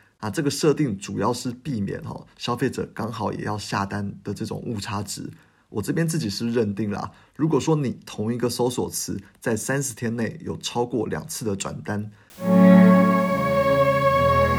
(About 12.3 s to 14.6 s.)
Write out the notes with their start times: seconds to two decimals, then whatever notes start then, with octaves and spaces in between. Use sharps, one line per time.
12.41 A2 F#3 A3 C#4 C#5
13.26 E2 C#3 G#3
14.10 E2 B2 G#3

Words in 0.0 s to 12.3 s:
啊，这个设定主要是避免哈消费者刚好也要下单的这种误差值。我这边自己是认定啦，如果说你同一个搜索词在三十天内有超过两次的转单，